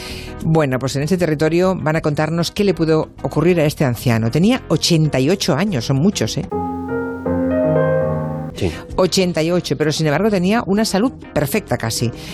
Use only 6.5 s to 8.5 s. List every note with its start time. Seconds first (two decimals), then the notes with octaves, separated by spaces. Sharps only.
6.51 F2 G#4
6.88 C3 A#4
7.26 F2 C5
7.51 D#5
7.63 D#3
7.75 C5
8.01 D#2